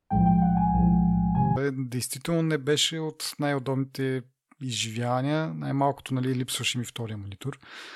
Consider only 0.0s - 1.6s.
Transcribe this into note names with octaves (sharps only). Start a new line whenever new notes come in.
B1 A2 F3 G#3 G5
G5
F#5
G#5
B1 A2 F3 G#3
C3 D#3 G#5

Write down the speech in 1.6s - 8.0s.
Е, действително не беше от най-удобните изживявания. Най-малкото нали, липсваше ми втория монитор.